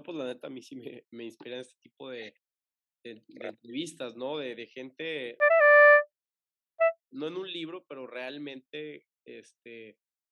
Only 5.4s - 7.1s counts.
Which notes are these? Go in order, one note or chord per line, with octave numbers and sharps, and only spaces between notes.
D5
E5
D5
E5